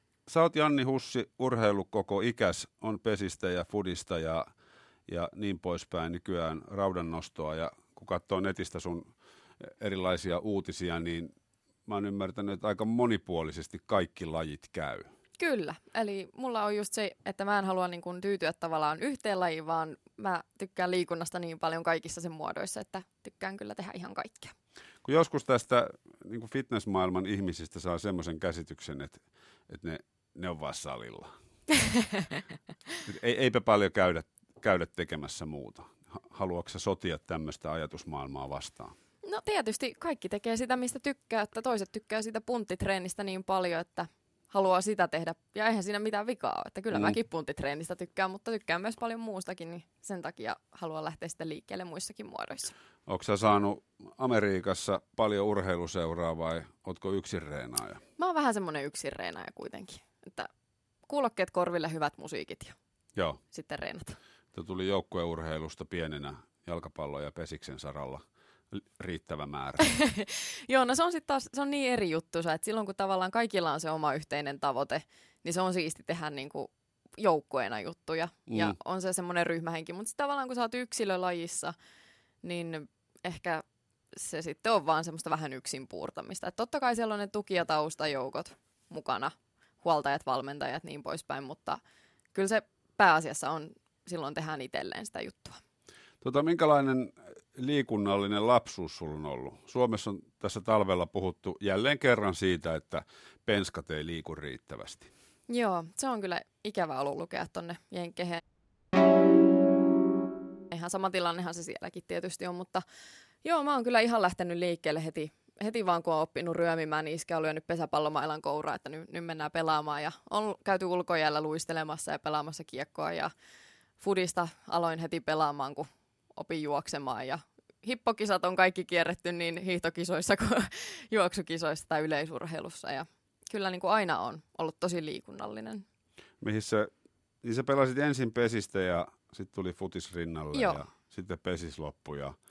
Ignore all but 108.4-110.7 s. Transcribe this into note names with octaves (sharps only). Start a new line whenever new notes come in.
F#3 G3 C#4 E4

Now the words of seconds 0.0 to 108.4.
sä oot Janni Hussi, urheilu koko ikäs, on pesistä ja fudista ja, ja niin poispäin nykyään raudannostoa. Ja kun katsoo netistä sun erilaisia uutisia, niin mä oon ymmärtänyt, että aika monipuolisesti kaikki lajit käy. Kyllä, eli mulla on just se, että mä en halua niin kuin tyytyä tavallaan yhteen lajiin, vaan mä tykkään liikunnasta niin paljon kaikissa sen muodoissa, että tykkään kyllä tehdä ihan kaikkea. Kun joskus tästä niin kuin fitnessmaailman ihmisistä saa semmoisen käsityksen, että, että ne, ne on vaan salilla. Ei, eipä paljon käydä, käydä tekemässä muuta. Haluatko sotia tämmöistä ajatusmaailmaa vastaan? No tietysti kaikki tekee sitä, mistä tykkää, että toiset tykkää sitä punttitreenistä niin paljon, että haluaa sitä tehdä. Ja eihän siinä mitään vikaa ole, että kyllä mm. mäkin punttitreenistä tykkään, mutta tykkään myös paljon muustakin, niin sen takia haluan lähteä sitten liikkeelle muissakin muodoissa. Onko sä saanut Amerikassa paljon urheiluseuraa vai ootko yksin reenaaja? Mä oon vähän semmoinen yksin reenaaja kuitenkin, että kuulokkeet korville hyvät musiikit ja Joo. sitten reenat. Te tuli joukkueurheilusta pienenä jalkapallo- ja pesiksen saralla riittävä määrä. Joo, no se on sitten taas se on niin eri juttu, että silloin kun tavallaan kaikilla on se oma yhteinen tavoite, niin se on siisti tehdä niin kuin joukkueena juttuja mm. ja on se semmoinen ryhmähenki, mutta sitten tavallaan kun sä oot yksilölajissa, niin ehkä se sitten on vaan semmoista vähän yksin puurtamista. Et totta kai siellä on ne tuki- ja taustajoukot mukana, huoltajat, valmentajat, niin poispäin, mutta kyllä se pääasiassa on, silloin tehdään itselleen sitä juttua. Tota, minkälainen liikunnallinen lapsuus sulla on ollut? Suomessa on tässä talvella puhuttu jälleen kerran siitä, että penskat ei liiku riittävästi. Joo, se on kyllä ikävä ollut lukea tuonne Jenkkeihin.